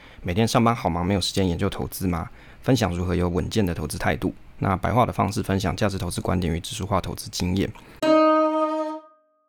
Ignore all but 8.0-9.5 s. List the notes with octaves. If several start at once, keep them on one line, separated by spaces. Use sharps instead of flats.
D#4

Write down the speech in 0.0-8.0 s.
每天上班好忙，没有时间研究投资吗？分享如何有稳健的投资态度。那白话的方式分享价值投资观点与指数化投资经验。